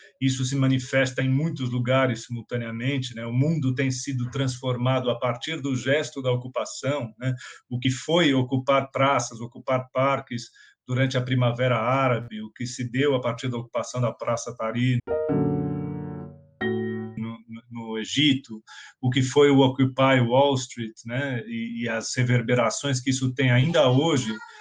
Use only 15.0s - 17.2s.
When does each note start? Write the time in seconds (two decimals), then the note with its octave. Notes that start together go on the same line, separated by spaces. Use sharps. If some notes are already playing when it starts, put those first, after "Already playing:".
15.07 A#4 D#5
15.29 F#2 A#2 D3
16.61 A2 F#4 A#6 G7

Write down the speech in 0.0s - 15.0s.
Isso se manifesta em muitos lugares simultaneamente. Né? O mundo tem sido transformado a partir do gesto da ocupação. Né? O que foi ocupar praças, ocupar parques, durante a Primavera Árabe, o que se deu a partir da ocupação da Praça Tahrir